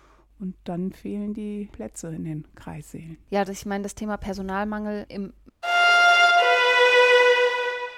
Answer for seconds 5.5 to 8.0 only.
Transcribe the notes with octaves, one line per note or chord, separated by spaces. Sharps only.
F5
B4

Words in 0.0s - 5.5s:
Und dann fehlen die Plätze in den Kreissälen. Ja, das, ich meine, das Thema Personalmangel im